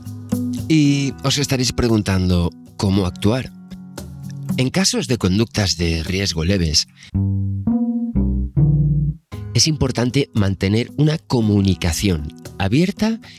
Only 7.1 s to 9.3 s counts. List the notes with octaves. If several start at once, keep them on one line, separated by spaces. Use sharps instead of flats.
G2
A#3 B3
B1 G3 D4
A#1 D3 E3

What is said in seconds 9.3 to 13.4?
es importante mantener una comunicación abierta